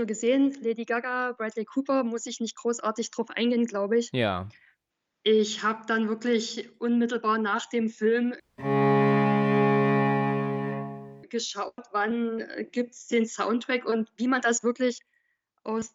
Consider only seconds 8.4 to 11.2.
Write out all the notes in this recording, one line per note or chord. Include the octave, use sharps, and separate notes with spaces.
C#3 G#3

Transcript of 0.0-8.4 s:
gesehen. Lady Gaga, Bradley Cooper, muss ich nicht großartig drauf eingehen, glaube ich. Ja. Ich habe dann wirklich unmittelbar nach dem Film